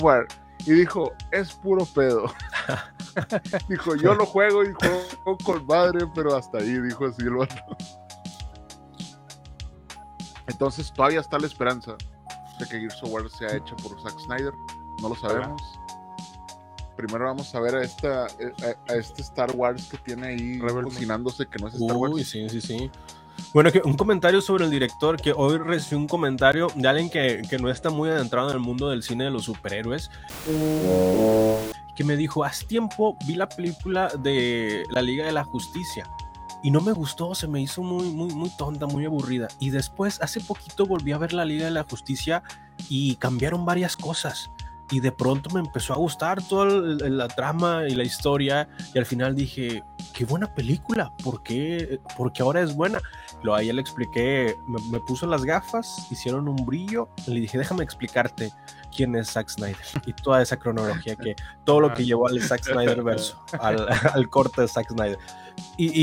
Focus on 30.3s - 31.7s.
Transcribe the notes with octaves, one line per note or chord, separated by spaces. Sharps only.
D#3
F#2
A2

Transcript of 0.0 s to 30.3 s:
War. Y dijo, es puro pedo. dijo, yo lo juego y juego con madre, pero hasta ahí, dijo así el vato. Entonces todavía está la esperanza de que Gears of War sea hecho por Zack Snyder. No lo sabemos. Primero vamos a ver a, esta, a, a este Star Wars que tiene ahí Rebel cocinándose, que no es Star Uy, Wars. sí, sí, sí. Bueno, que un comentario sobre el director, que hoy recibí un comentario de alguien que, que no está muy adentrado en el mundo del cine de los superhéroes,